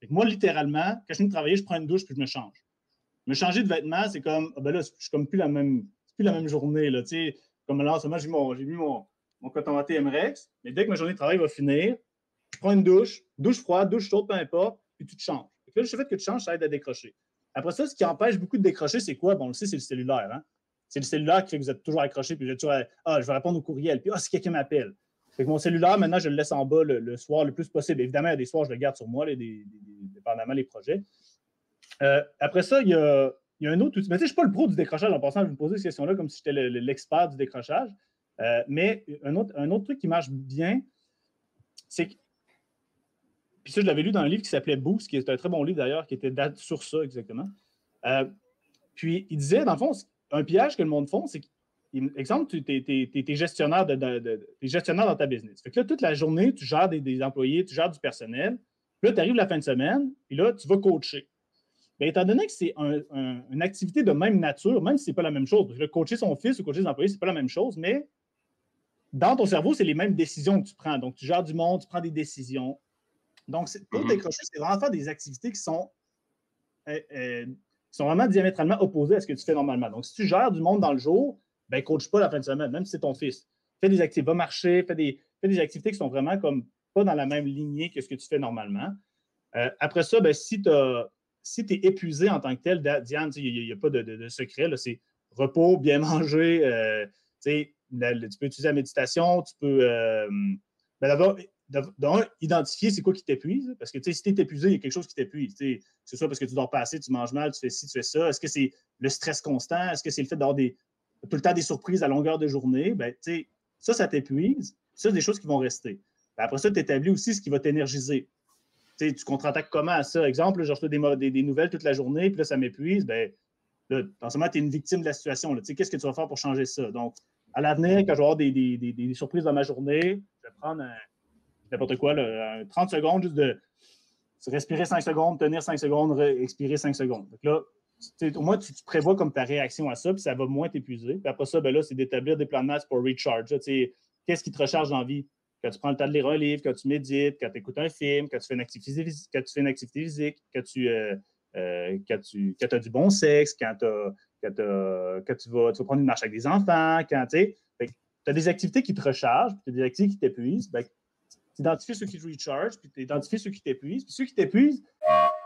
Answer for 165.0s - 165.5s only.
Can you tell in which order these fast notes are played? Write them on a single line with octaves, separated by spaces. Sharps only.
D#5 F5 C#6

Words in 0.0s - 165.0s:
moi, littéralement, quand je viens de travailler, je prends une douche puis je me change. Me changer de vêtements, c'est comme, ah ben là, je suis comme plus la même, plus la même journée, là, tu sais. Comme là, en ce j'ai mis mon, mon coton watté MREX, mais dès que ma journée de travail va finir, je prends une douche, douche froide, douche chaude, peu importe, puis tu te changes. Le fait que tu changes, ça aide à décrocher. Après ça, ce qui empêche beaucoup de décrocher, c'est quoi? Bon, on le sait, c'est le cellulaire. Hein? C'est le cellulaire qui fait que vous êtes toujours accroché, puis vous êtes toujours, ah, je vais répondre au courriel, puis ah, si quelqu'un m'appelle. Fait que mon cellulaire, maintenant, je le laisse en bas le, soir le plus possible. Évidemment, il y a des soirs, je le garde sur moi, dépendamment des projets. Euh, après ça, il y a, il y a un autre outil. Mais tu sais, je ne suis pas le pro du décrochage. En je vais me poser cette question-là comme si j'étais l'expert du décrochage. Euh, mais un autre, un autre truc qui marche bien, c'est que puis ça, je l'avais lu dans un livre qui s'appelait Boost, qui est un très bon livre d'ailleurs, qui était sur ça exactement. Euh, puis il disait, dans le fond, un piège que le monde font, c'est exemple, tu es, gestionnaire, de, gestionnaire dans ta business. Fait que là, toute la journée, tu gères des, employés, tu gères du personnel. Puis là, tu arrives la fin de semaine, puis là, tu vas coacher. bien, étant donné que c'est une activité de même nature, même si ce n'est pas la même chose, parce que coacher son fils ou coacher ses employés, ce n'est pas la même chose, mais dans ton cerveau, c'est les mêmes décisions que tu prends. Donc, tu gères du monde, tu prends des décisions. Donc, pour mm-hmm. décrocher, c'est vraiment faire des activités qui sont, euh, euh, sont vraiment diamétralement opposées à ce que tu fais normalement. Donc, si tu gères du monde dans le jour, ben, coach pas la fin de semaine, même si c'est ton fils. Fais des activités, va marcher, fais des, fais des activités qui sont vraiment comme pas dans la même lignée que ce que tu fais normalement. Euh, après ça, ben, si tu si es épuisé en tant que tel, Diane, il n'y a, pas de, secret, c'est repos, bien manger, euh, tu peux utiliser la méditation, tu peux euh, ben, d'abord identifier c'est quoi qui t'épuise. Parce que si tu es épuisé, il y a quelque chose qui t'épuise. Que ce soit parce que tu dors pas assez, tu manges mal, tu fais ci, tu fais ça. Est-ce que c'est le stress constant? Est-ce que c'est le fait d'avoir des, tout le temps des surprises à longueur de journée? Ben, ça, ça t'épuise. Ça, c'est des choses qui vont rester. Ben, après ça, tu établis aussi ce qui va t'énergiser. Tu contre-attaques comment à ça? Exemple, je reçois des, des, nouvelles toute la journée, puis là, ça m'épuise. Ben, là, dans ce moment, tu es une victime de la situation. Qu'est-ce que tu vas faire pour changer ça? Donc, à l'avenir, quand je vais avoir des, des, surprises dans ma journée, je vais prendre n'importe quoi, là, 30 secondes juste de respirer 5 secondes, tenir 5 secondes, expirer 5 secondes. Donc là, au moins, tu, prévois comme ta réaction à ça, puis ça va moins t'épuiser. Puis après ça, ben là, c'est d'établir des plans de match pour recharge. Qu'est-ce qui te recharge en vie? quand tu prends le temps de lire un livre, quand tu médites, quand tu écoutes un film, quand tu fais une activité, quand tu fais une activité physique, quand tu, euh, euh, quand tu as du bon sexe, quand, quand, quand tu, vas, tu, vas, prendre une marche avec des enfants, quand tu as des activités qui te rechargent, puis tu as des activités qui t'épuisent, ben, tu identifies ceux qui te recharge, puis tu identifies ceux qui t'épuisent, puis ceux qui t'épuisent,